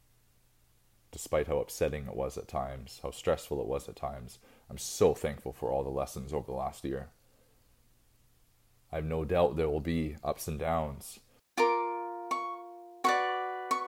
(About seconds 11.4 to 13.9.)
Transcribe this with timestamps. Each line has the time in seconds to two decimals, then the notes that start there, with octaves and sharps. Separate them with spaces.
11.57 F4 A#4 D6
12.31 C#6
13.04 F#4 B4 D5 C#6
13.71 C#6